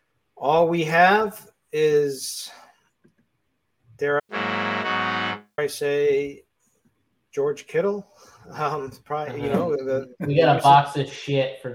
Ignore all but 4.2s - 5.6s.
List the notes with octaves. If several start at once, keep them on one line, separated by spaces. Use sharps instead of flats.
G#2 F#3 A#3 E4
G#2 F#3 B3 D#4 F#4